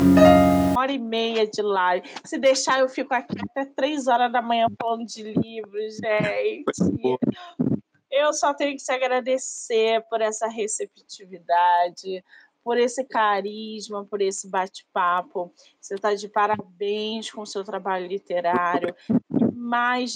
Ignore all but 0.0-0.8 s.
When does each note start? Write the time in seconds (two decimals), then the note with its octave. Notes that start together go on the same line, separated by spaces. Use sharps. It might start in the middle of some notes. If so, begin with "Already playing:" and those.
Already playing: F#2 C#3 F3
0.17 D#5
0.25 F5